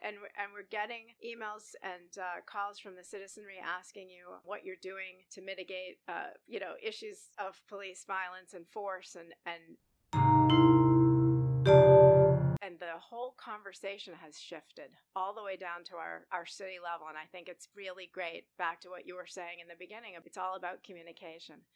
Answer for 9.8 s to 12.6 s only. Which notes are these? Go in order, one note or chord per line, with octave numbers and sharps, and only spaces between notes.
D#2 G#2 C3 A#5
E4 A#4 C6
A#1 F2 C#3 G4 D5 A5